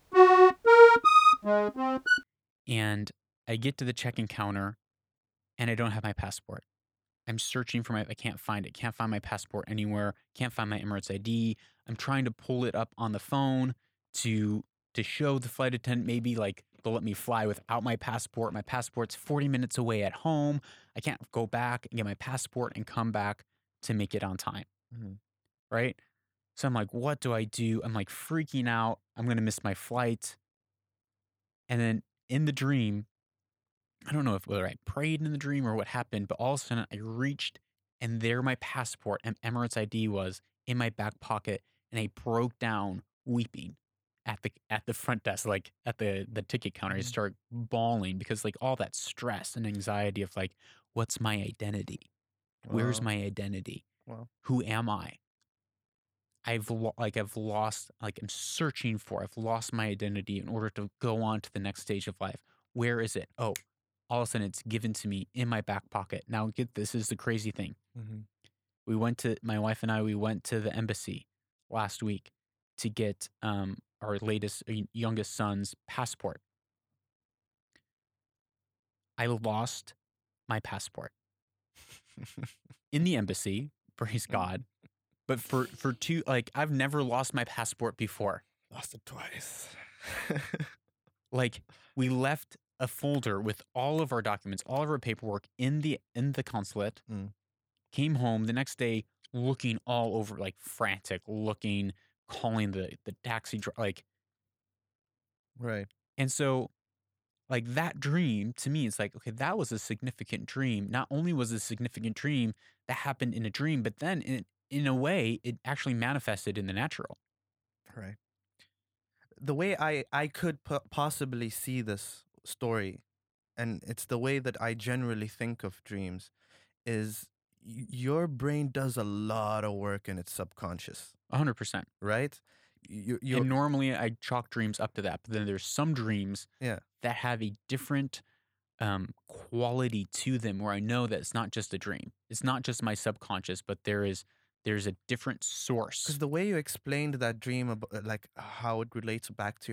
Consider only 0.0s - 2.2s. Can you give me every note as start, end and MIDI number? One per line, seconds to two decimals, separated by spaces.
0.14 0.50 66
0.66 0.95 70
1.05 1.32 87
1.45 1.68 56
1.77 1.96 60
2.07 2.17 90